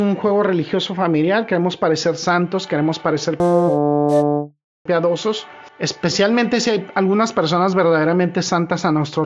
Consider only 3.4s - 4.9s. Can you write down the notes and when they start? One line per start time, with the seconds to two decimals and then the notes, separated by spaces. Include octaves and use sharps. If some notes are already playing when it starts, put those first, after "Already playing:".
Already playing: F3 C5
3.69 D3
4.10 D5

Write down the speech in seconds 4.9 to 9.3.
piadosos, especialmente si hay algunas personas verdaderamente santas a nuestro,